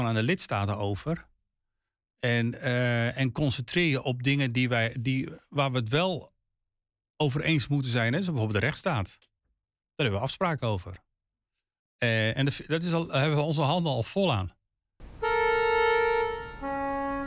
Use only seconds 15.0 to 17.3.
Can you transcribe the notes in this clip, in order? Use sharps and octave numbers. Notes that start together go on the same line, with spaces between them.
A4 A#4
C#4